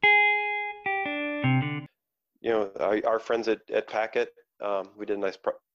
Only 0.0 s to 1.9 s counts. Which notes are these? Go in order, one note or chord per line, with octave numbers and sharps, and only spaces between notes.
G#4
G4
D4
C3
D3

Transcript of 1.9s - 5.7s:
you know, our, our, friends at at Packet, um, we did a nice pro,